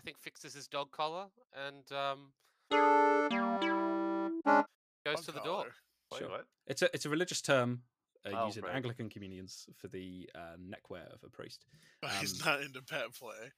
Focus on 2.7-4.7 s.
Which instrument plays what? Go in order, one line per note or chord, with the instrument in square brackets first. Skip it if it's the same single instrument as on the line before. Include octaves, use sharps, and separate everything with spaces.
[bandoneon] D4 A4 [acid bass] G#4
[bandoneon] G3 [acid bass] A#3
[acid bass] E4
[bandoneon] G#3 C#4 D4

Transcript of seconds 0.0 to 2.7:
think fixes his dog collar and um,